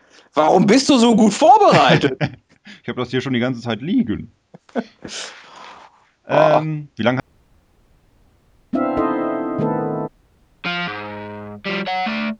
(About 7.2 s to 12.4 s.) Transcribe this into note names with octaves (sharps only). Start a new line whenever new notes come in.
B3 C4 D4 E4 E5 F5
D#4 E4 A4 C5 D#5
D#3 A3 B3 A4 B4
F3 F4
G#2
F3 G3
C#5 F#5
A3 D5